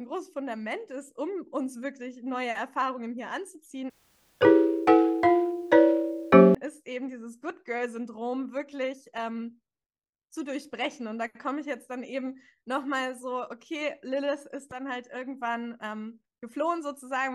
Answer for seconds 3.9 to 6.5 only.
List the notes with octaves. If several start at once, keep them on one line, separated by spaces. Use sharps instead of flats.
E4 G4 G#4 B4 C#5
E4 A4 B4 F#5 G#5
F4 F5
E4 B4 C#5 D5
F#3 A#3 C#4 G4 C5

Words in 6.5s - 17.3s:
ist eben dieses Good Girl-Syndrom wirklich ähm, zu durchbrechen. Und da komme ich jetzt dann eben nochmal so, okay, Lilith ist dann halt irgendwann ähm, geflohen sozusagen,